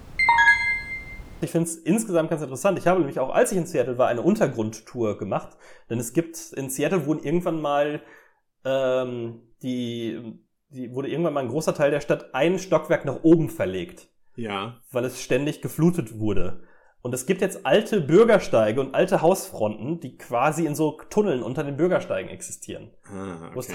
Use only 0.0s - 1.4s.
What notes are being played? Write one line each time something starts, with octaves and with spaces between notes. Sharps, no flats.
C7
A#5
G#6
C7